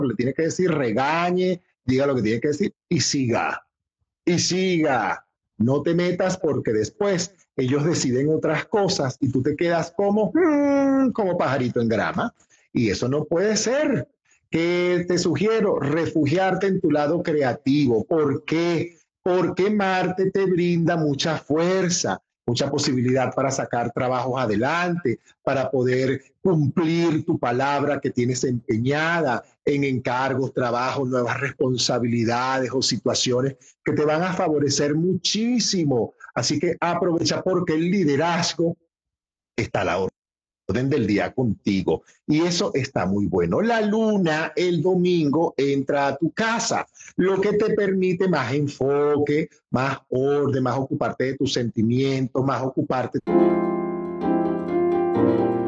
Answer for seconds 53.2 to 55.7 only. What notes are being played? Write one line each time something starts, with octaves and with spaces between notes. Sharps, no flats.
F3 G#3 C4 E4 F4
G4
F4
F3 G#3 C4 E4 G4
G4
F4
G4
A#2 G3 C4 E4 A#4
G4